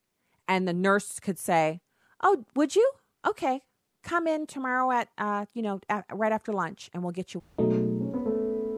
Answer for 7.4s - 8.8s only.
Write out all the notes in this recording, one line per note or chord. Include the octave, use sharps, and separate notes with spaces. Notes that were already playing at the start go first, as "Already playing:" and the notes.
B2 F#3 G#3 A3 D#4
C#4
B3
A3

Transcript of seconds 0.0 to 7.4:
And the nurse could say, Oh, would you? Okay. Come in tomorrow at uh, you know, at, right after lunch and we'll get you